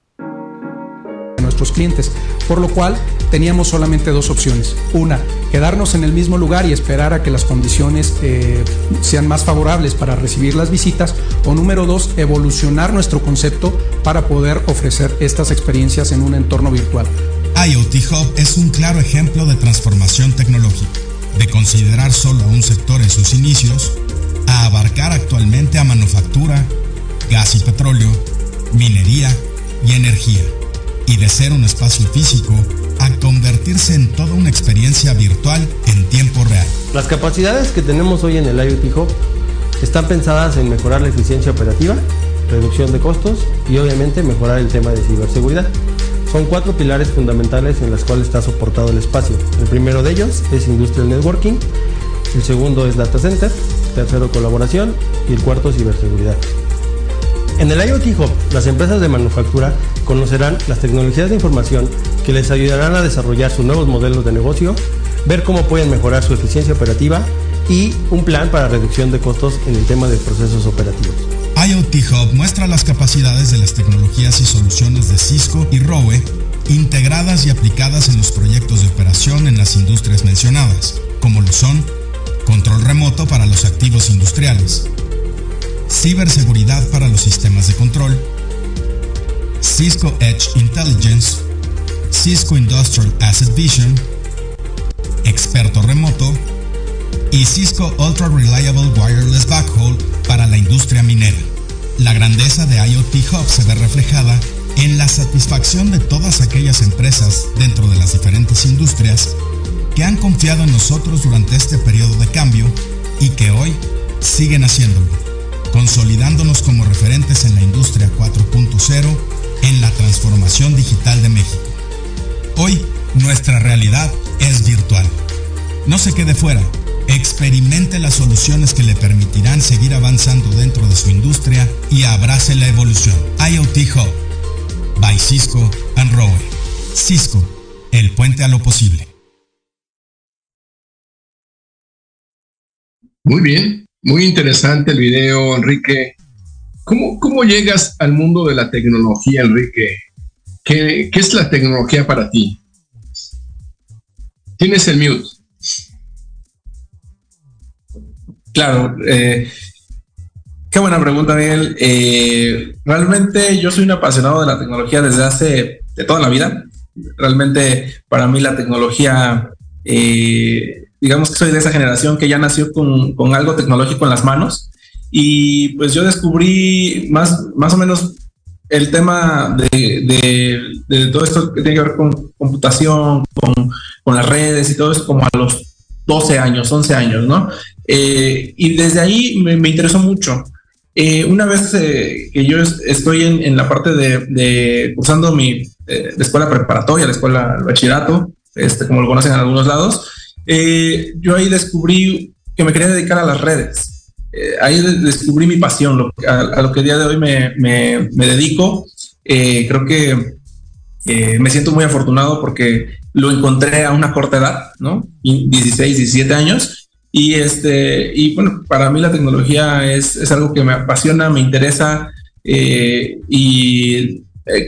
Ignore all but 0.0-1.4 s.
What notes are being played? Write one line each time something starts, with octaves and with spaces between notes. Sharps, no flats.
D#3 F#3 A#3 C#4
D#3 F#3 A#3 C#4
G#3 D#4 A#4 C#5